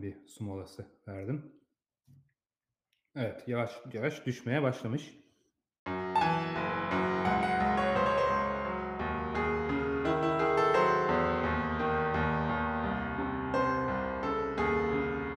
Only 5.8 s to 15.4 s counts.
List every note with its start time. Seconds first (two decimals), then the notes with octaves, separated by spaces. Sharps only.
5.86 F#2
6.15 A5
6.21 E3 G#5
6.56 F#1
6.91 F#2
7.25 C#2 F#5
7.43 F#5
7.60 C#2
7.77 C#5
7.95 C#2 C5
8.06 C#5
8.18 C5
8.30 C#2
8.65 F#3
8.99 D#2
9.34 D#2 G#4
9.69 C#3
10.05 D#3 E4
10.23 E4
10.39 D#3 G#4
10.57 A4
10.74 F#3 C5
11.09 E2
11.43 D#2
11.79 D#3
12.14 D#2
12.49 D#2
12.83 C2
13.18 C3
13.54 C3 C5
13.88 C2
14.23 C#3 A4
14.58 D#2 G#4
14.92 C#3